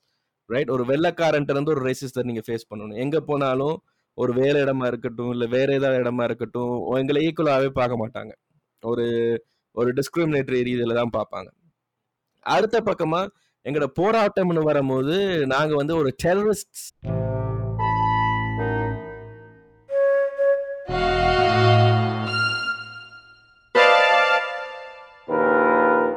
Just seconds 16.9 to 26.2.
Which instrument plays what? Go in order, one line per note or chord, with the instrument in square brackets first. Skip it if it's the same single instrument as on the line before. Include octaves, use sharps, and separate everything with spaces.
[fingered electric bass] A1 E3 [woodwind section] C3
[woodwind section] A5 B5
F#2 D#4
[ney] C#5
C#5
[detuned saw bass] E1 [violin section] F#4 D#5 F5
[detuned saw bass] A2
[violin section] F6
[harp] B4 C5 D#5 [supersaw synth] D5 F5 A5
[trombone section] A#1 D#2 A#2 A#4 B4